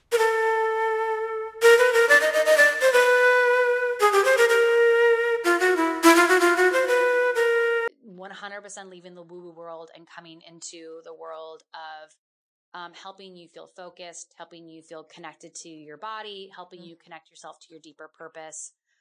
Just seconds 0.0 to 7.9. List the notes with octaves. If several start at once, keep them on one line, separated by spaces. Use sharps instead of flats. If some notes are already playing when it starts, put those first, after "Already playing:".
A#4
A4
A#4
B4
A#4
D5
D#5
D#5
D#5
D5
C5
B4
G#4
G4
C5
A#4
A#4
F4
F#4
E4
E4
F4
F#4
F4
F#4
C5
B4
A#4